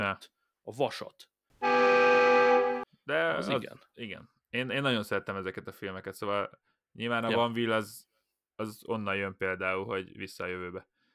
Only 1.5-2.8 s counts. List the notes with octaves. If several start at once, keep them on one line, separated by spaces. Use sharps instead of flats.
B3 G4 G#5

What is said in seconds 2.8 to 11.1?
De Az igen. igen. Én, én nagyon szerettem ezeket a filmeket, szóval nyilván a Ja. Van Will az, az onnan jön például, hogy vissza a jövőbe.